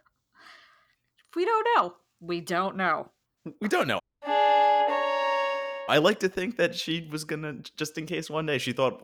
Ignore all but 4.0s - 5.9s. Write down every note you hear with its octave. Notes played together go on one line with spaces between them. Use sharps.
D4 G#4
C#5 A#5